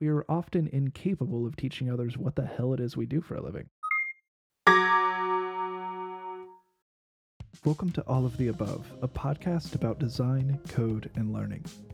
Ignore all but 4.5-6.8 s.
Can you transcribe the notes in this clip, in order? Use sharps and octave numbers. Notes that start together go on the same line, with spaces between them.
F#3 D6 G#6 A#6